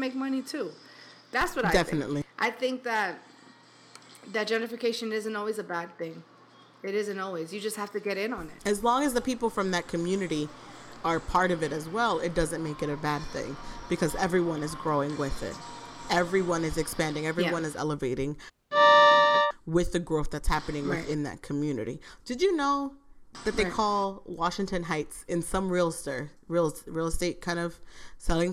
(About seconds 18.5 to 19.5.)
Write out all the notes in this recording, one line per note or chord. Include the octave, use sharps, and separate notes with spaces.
D5 A#5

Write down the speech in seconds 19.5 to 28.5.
with the growth that's happening Right. within that community. Did you know that they Right. call Washington Heights in some realtor real real estate kind of selling